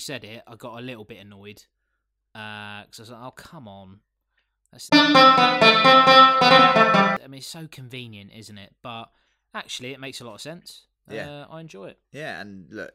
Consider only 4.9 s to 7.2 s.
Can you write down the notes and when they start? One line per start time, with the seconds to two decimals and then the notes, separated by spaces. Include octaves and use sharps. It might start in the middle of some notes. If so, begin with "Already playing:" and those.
4.92 D4
5.15 C4
5.37 B3
5.61 A3
5.84 C4
6.07 C4
6.41 B3
6.51 C4
6.59 B3
6.76 A3
6.94 G3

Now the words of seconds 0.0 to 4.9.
said it, I got a little bit annoyed because I was like, "Oh, come on!" That's,